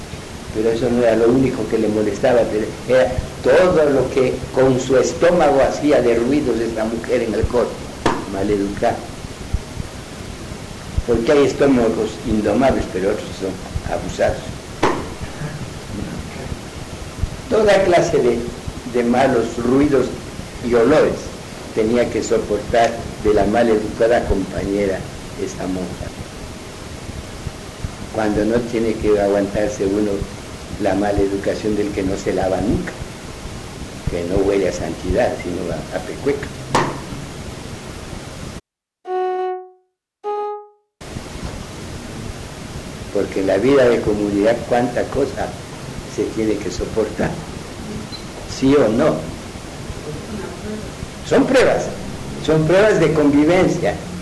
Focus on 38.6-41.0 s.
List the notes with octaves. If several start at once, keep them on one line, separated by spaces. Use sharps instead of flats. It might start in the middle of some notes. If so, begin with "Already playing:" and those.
F#4
G#4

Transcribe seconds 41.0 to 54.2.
Porque en la vida de comunidad cuánta cosa se tiene que soportar, sí o no. Son pruebas, son pruebas de convivencia